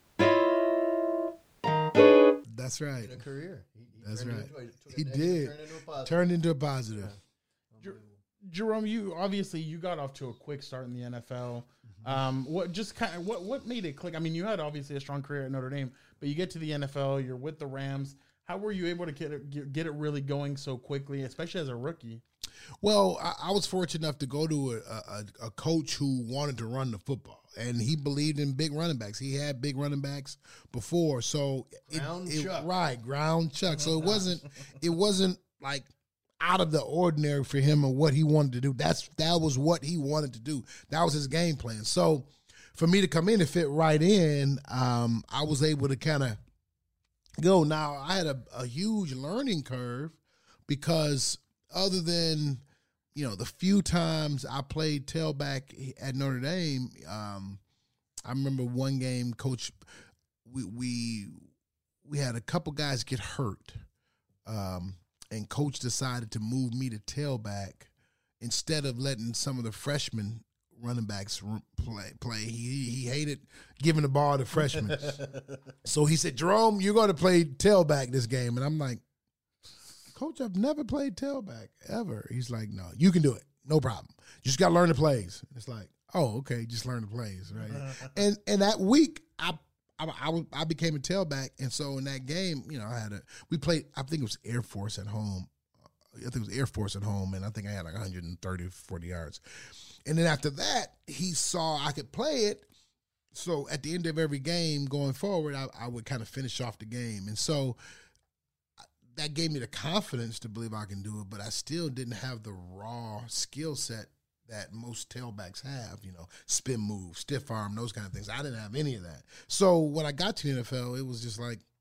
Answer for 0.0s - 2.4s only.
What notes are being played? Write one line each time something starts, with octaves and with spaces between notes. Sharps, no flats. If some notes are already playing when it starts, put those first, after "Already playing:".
E4 F4 C#5 D#5 E5
D#3 F5 A#5
D4 D#4 G#4 A#4 B4 C#5